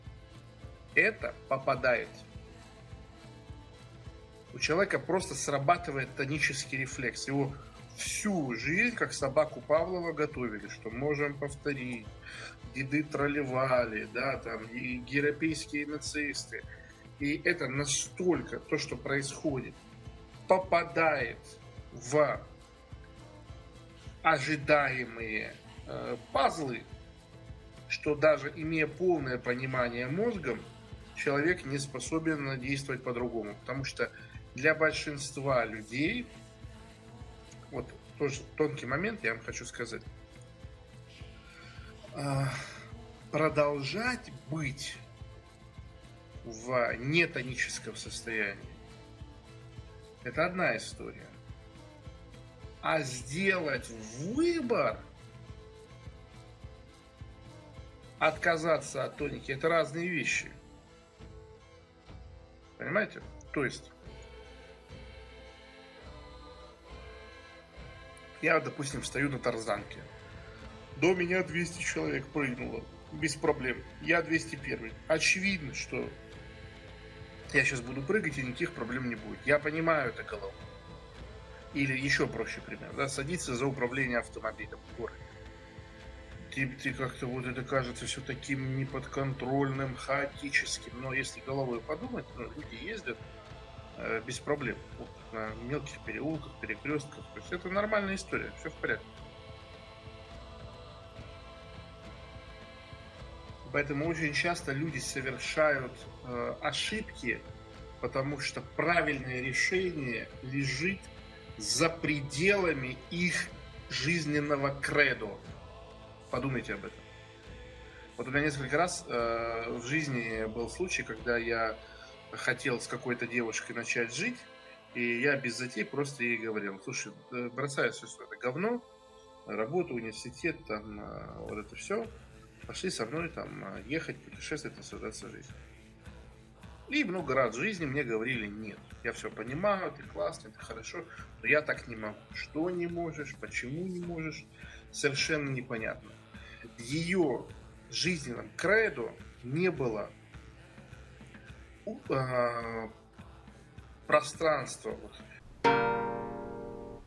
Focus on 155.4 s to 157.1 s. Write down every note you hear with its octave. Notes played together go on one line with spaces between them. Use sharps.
A#2 C#3 G3 A#4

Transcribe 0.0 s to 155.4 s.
Это попадает. У человека просто срабатывает тонический рефлекс. Его всю жизнь, как собаку Павлова, готовили, что можем повторить. Деды тролливали, да, там, и европейские нацисты. И это настолько, то, что происходит, попадает в ожидаемые э, пазлы, что даже имея полное понимание мозгом, человек не способен действовать по-другому. Потому что для большинства людей, вот тоже тонкий момент, я вам хочу сказать, э, продолжать быть в нетоническом состоянии, это одна история. А сделать выбор– отказаться от тоники, это разные вещи. Понимаете? То есть, я, допустим, стою на тарзанке. До меня 200 человек прыгнуло. Без проблем. Я 201. Очевидно, что я сейчас буду прыгать, и никаких проблем не будет. Я понимаю это головой. Или еще проще пример, да, садиться за управление автомобилем в городе. Ты, ты как-то вот это кажется все таким неподконтрольным, хаотическим. Но если головой подумать, ну, люди ездят э, без проблем. Вот, на мелких переулках, перекрестках. То есть это нормальная история, все в порядке. Поэтому очень часто люди совершают э, ошибки, потому что правильное решение лежит за пределами их жизненного кредо. Подумайте об этом. Вот у меня несколько раз э, в жизни был случай, когда я хотел с какой-то девушкой начать жить, и я без затей просто ей говорил, слушай, бросай все это говно, работа, университет, там, э, вот это все, пошли со мной там э, ехать, путешествовать, наслаждаться жизнью. И много раз в жизни мне говорили нет. Я все понимаю, ты классный, ты хорошо, но я так не могу. Что не можешь, почему не можешь, совершенно непонятно. Ее жизненном кредо не было э, пространства, вот,